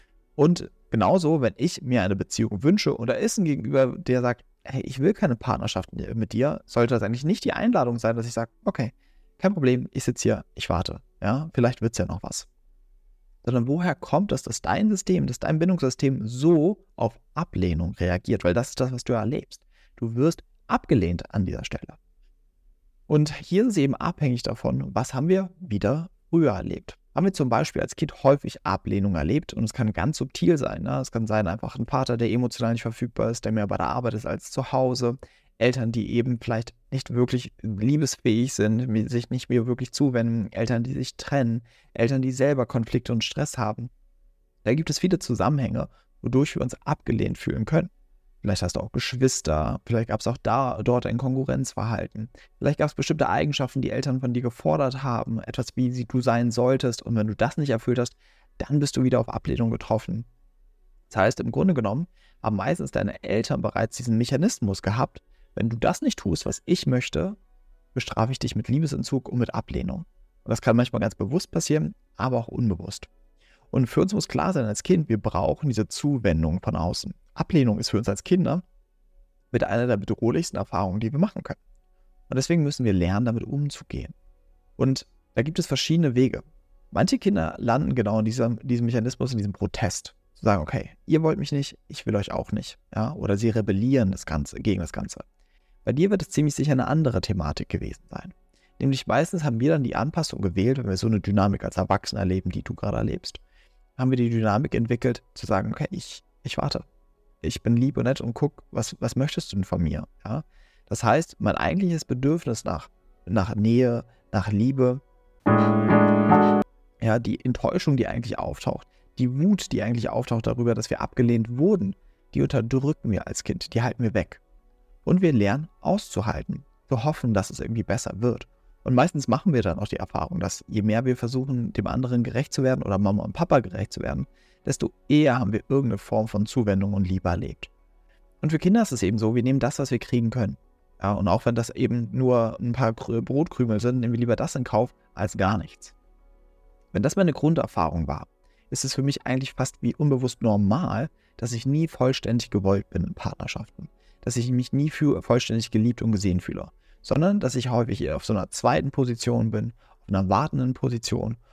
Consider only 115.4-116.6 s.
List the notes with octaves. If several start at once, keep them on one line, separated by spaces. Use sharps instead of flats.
A2 G#3 D4
A2 G#3 D4
G#3 D4 F#4 A4